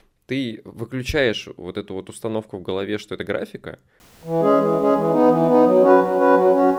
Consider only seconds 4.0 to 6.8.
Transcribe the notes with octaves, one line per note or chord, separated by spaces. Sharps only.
E3
G#3 C#4 G#4
E3
G#3 C#4 G#4
E3
B3 D#4
E3
B3 D#4
F#3
C#4 F#4 B4
F#3
C#4 F#4 B4
F#3
C#4 F#4